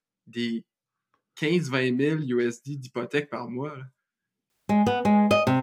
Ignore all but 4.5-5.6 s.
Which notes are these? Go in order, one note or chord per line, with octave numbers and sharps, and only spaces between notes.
G#3
B3
G#3
D#5
C3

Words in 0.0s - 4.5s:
des 15-20 000 USD d'hypothèque par mois.